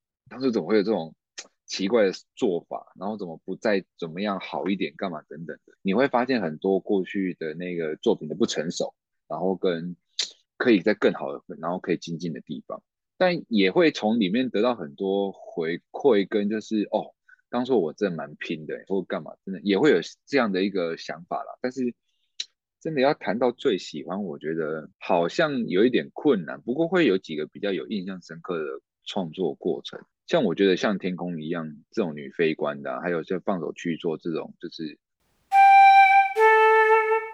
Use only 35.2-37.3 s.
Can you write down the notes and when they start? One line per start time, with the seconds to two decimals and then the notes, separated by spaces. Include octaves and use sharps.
35.52 G5
36.37 A4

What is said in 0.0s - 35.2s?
当初怎么会有这种奇怪的做法，然后怎么不再怎么样好一点，干嘛等等的，你会发现很多过去的那个作品的不成熟，然后跟。可以在更好的，然后可以精进的地方，但也会从里面得到很多回馈，跟就是哦，当初我真的蛮拼的，或干嘛，真的也会有这样的一个想法啦。但是真的要谈到最喜欢，我觉得好像有一点困难。不过会有几个比较有印象深刻的创作过程，像我觉得像天空一样这种女飞官的，还有就放手去做这种就是